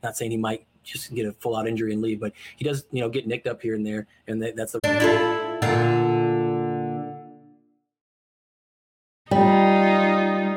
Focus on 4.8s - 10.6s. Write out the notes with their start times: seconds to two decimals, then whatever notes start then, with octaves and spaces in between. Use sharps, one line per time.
4.84 D4
5.00 E4 F4 A4
5.62 A#2 D3 F4
9.31 G3 D#4 F4